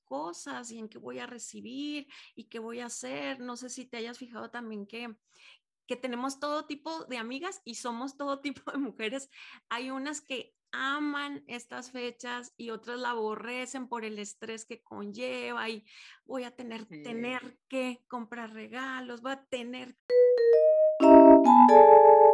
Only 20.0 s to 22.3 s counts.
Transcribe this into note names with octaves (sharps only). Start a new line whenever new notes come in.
B4
A#4
D#5
C#4 E4 G4 D#5 E5 A#5
B3 G#5 A5 B5
G#4 A4 D5 G#5 A5